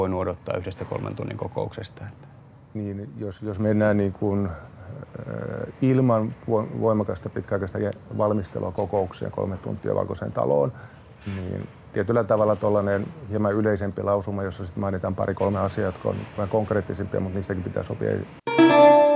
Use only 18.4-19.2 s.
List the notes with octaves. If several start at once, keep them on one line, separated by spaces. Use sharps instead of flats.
A#4
E4
D4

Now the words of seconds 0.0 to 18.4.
voi odottaa yhdestä kolmen tunnin kokouksesta. Niin, jos, jos mennään niin kuin, ilman voimakasta pitkäaikaista valmistelua kokoukseen kolme tuntia valkoiseen taloon, niin tietyllä tavalla tuollainen hieman yleisempi lausuma, jossa sitten mainitaan pari-kolme asiaa, jotka on vähän konkreettisempia, mutta niistäkin pitää sopia